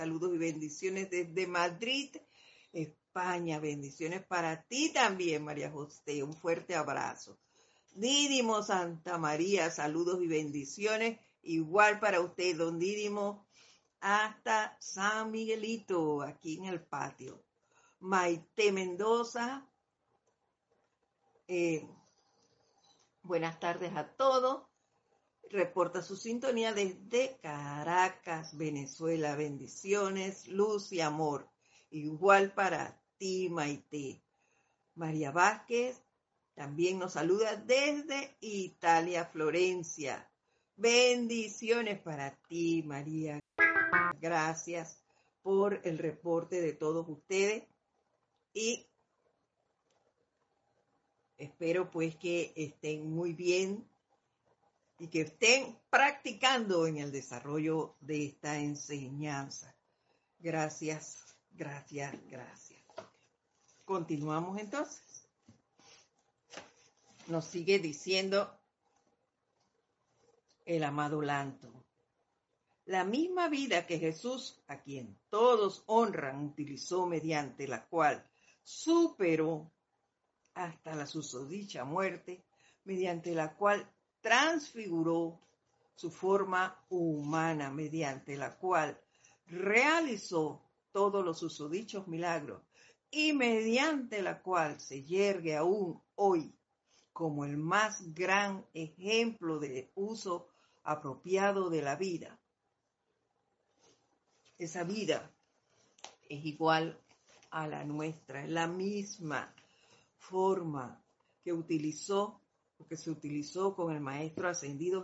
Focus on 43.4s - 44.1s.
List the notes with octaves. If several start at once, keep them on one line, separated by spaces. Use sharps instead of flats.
E4 G#4
G4
F3 F#4